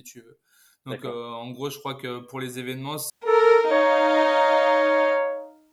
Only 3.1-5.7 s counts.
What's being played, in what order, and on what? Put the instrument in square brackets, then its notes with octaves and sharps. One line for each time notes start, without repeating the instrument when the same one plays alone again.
[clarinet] A4 [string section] A#4
[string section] D#4 F5 [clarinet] C#5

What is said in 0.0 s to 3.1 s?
tu veux. Donc, en gros, je crois que pour les événements, ce